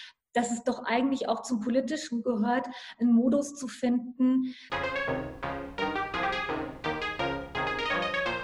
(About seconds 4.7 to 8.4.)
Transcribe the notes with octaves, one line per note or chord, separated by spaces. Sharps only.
F2 C#3 F3 G#4
C5
C#5
C#2 C3 D#3
C#2 C#3 F3
G2 D#3 A#4
G4
C2 C3 F3 G#4
G4
G#4
C#2 C3 D#3
D#2 D#3 G4
G#4
C#2 C#3 F3 A#4
C#2 C3 D#3 G#4
G#4
A#4
D#5
G2 F3 C#5
D#5
C#5
A#2 F3 C5